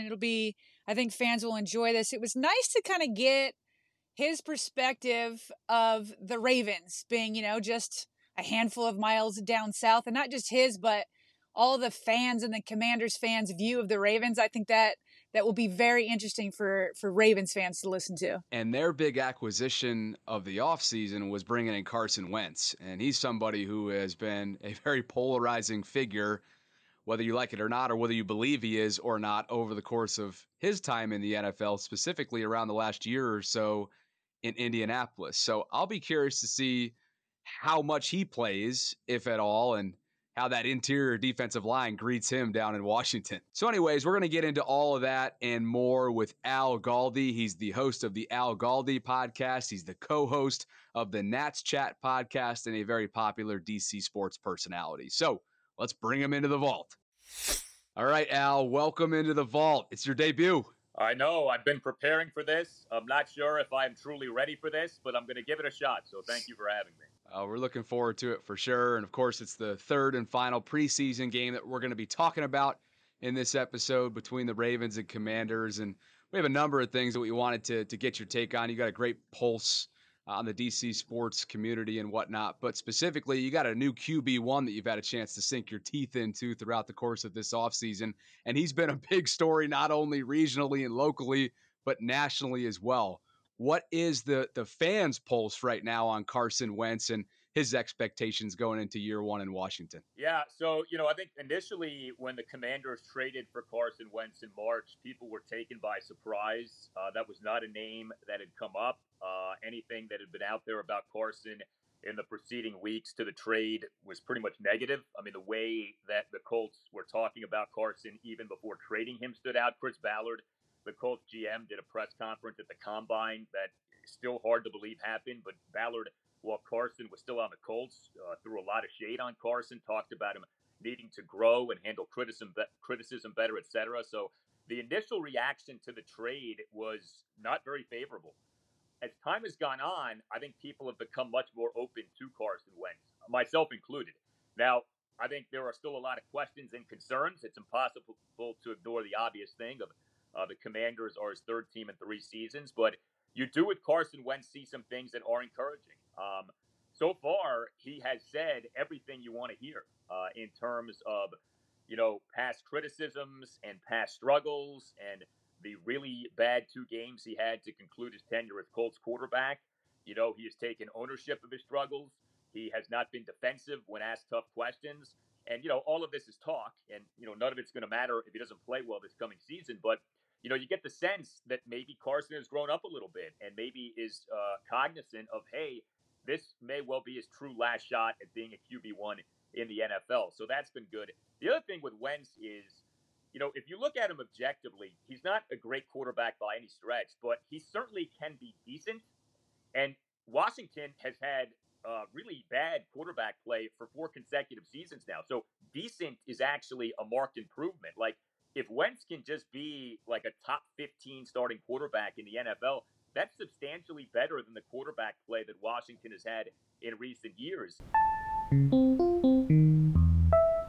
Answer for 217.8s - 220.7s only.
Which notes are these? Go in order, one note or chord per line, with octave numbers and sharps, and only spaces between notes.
A5
C#3
C4
F4
C4
D#3
E2
E5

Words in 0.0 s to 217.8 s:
And it'll be, I think fans will enjoy this. It was nice to kind of get his perspective of the Ravens being, you know, just a handful of miles down south and not just his, but all the fans and the Commanders fans' view of the Ravens. I think that that will be very interesting for for Ravens fans to listen to. And their big acquisition of the offseason was bringing in Carson Wentz, and he's somebody who has been a very polarizing figure whether you like it or not or whether you believe he is or not over the course of his time in the NFL specifically around the last year or so in Indianapolis. So I'll be curious to see how much he plays if at all and how that interior defensive line greets him down in Washington. So, anyways, we're going to get into all of that and more with Al Galdi. He's the host of the Al Galdi podcast, he's the co host of the Nats Chat podcast, and a very popular DC sports personality. So, let's bring him into the vault. All right, Al, welcome into the vault. It's your debut. I know. I've been preparing for this. I'm not sure if I'm truly ready for this, but I'm going to give it a shot. So thank you for having me. Uh, we're looking forward to it for sure. And of course, it's the third and final preseason game that we're going to be talking about in this episode between the Ravens and Commanders. And we have a number of things that we wanted to, to get your take on. You got a great pulse Uh, on the DC sports community and whatnot. But specifically, you got a new QB1 that you've had a chance to sink your teeth into throughout the course of this offseason. And he's been a big story, not only regionally and locally, but nationally as well. What is the the fans' pulse right now on Carson Wentz and his expectations going into year one in Washington? Yeah, so you know, I think initially when the Commanders traded for Carson Wentz in March, people were taken by surprise. Uh, that was not a name that had come up. Uh, anything that had been out there about Carson in the preceding weeks to the trade was pretty much negative. I mean, the way that the Colts were talking about Carson even before trading him stood out. Chris Ballard the Colts GM did a press conference at the combine that still hard to believe happened, but Ballard, while Carson was still on the Colts, uh, threw a lot of shade on Carson, talked about him needing to grow and handle criticism, criticism better, etc. So the initial reaction to the trade was not very favorable. As time has gone on, I think people have become much more open to Carson Wentz, myself included. Now, I think there are still a lot of questions and concerns. It's impossible to ignore the obvious thing of uh, the Commanders are his third team in three seasons, but you do with Carson Wentz see some things that are encouraging. Um, so far, he has said everything you want to hear uh, in terms of, you know, past criticisms and past struggles and the really bad two games he had to conclude his tenure as Colts quarterback. You know, he has taken ownership of his struggles. He has not been defensive when asked tough questions. And, you know, all of this is talk, and, you know, none of it's going to matter if he doesn't play well this coming season. But, you know, you get the sense that maybe Carson has grown up a little bit and maybe is uh, cognizant of, hey, this may well be his true last shot at being a QB1 in the NFL. So that's been good. The other thing with Wentz is, you know, if you look at him objectively, he's not a great quarterback by any stretch, but he certainly can be decent. And Washington has had uh, really bad quarterback play for four consecutive seasons now. So decent is actually a marked improvement. Like if Wentz can just be like a top 15 starting quarterback in the NFL, that's substantially better than the quarterback play that Washington has had in recent years.